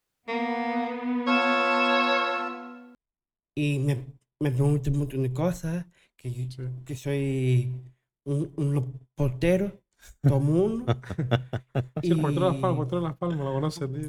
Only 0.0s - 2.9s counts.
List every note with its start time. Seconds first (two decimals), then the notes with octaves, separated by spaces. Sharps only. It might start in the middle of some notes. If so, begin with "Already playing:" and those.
0.28 A#3 B3
1.27 F4 C#5 A5 E6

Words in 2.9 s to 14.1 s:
y me, me pregunta un montón de cosas, que, yo- Sí. que soy un, un portero común. Sí, el portero de las y palmas, portero de las palmas, lo conoce, tío.